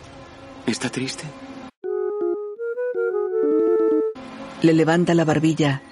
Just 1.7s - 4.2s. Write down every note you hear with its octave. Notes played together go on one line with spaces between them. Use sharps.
F#4 G#4
F4
A#4
B4
F#4 A#4
G#4
A4
D4
D#4
E4
F4
E4
D#4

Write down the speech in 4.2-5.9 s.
Le levanta la barbilla.